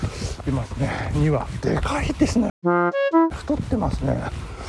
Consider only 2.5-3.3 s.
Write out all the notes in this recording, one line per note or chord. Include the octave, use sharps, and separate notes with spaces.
F3
C#5
E4